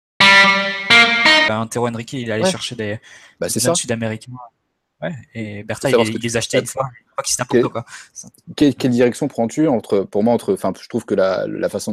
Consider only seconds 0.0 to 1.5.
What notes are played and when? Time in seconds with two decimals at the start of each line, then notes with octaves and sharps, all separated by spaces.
0.21 G3
0.91 A#3
1.26 D#4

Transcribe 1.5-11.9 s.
Antero Henrique, il allait Ouais. chercher des, Bah, c'est des sud-américains. Ouais. Et Bertha, il, il les achetait une fois, fois qu'il s'était quoi. Quelle, quelle direction prends-tu entre, pour moi, entre, enfin, je trouve que la, la façon